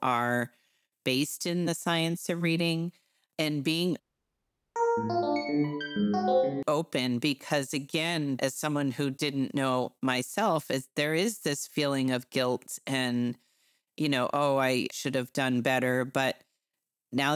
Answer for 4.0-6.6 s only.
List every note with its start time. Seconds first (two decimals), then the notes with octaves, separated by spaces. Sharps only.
4.76 A#4
4.97 A2
5.10 F4
5.23 D4
5.36 C#7
5.49 D3
5.64 B5
5.81 G6
5.96 G#2
6.14 F#4
6.28 C4
6.43 C#3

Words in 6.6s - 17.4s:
open because again as someone who didn't know myself is there is this feeling of guilt and you know oh I should have done better. But now